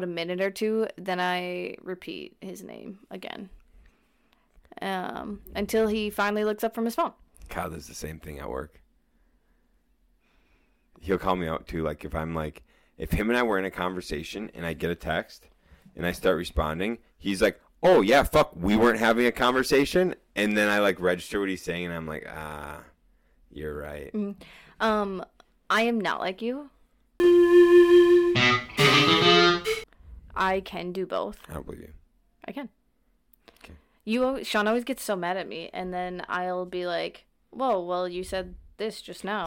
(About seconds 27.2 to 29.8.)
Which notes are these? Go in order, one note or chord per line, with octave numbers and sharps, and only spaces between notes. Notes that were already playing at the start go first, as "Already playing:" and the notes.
Already playing: F4
B2
D3 G#4
C3
D3
E3
F3
A4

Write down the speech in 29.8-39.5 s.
I can do both. I don't believe you. I can. Okay. You, always, Shaun, always gets so mad at me, and then I'll be like, "Whoa, well, you said this just now."